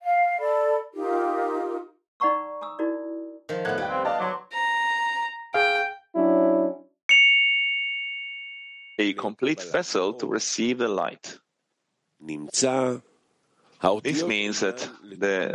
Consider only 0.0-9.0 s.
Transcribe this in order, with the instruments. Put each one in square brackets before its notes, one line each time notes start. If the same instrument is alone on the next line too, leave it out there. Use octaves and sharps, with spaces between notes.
[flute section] F5
A4 D5 B5
D#4 F4 G4 A#4
[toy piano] D#4 D5 F#5 A#5 C#6 E6
G#5 A#5 D#6 E6
D#4 E4 F#4 A#4 D5
[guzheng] D#3 F3
[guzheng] A2 B3 [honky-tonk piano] F#5 F#6 G#6
[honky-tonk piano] D#2 G5 [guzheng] G3
[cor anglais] C4
[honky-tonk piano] D5 D#5 A5 [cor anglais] F5
[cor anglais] F#3 [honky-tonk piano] A5 C6 D6
[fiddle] A#5
[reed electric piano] G#4 F5 [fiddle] G5
[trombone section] F#3 C#4 D4 E4
[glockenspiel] C#7 F7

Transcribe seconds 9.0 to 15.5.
a complete vessel to receive the light. This means that the